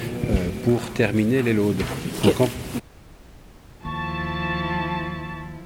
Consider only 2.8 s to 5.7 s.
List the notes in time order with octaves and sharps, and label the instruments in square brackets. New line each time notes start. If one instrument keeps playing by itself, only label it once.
[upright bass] D#2 [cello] F3 E4 [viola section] A5 [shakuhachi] C#6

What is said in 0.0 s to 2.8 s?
euh, pour terminer les laudes. Donc en,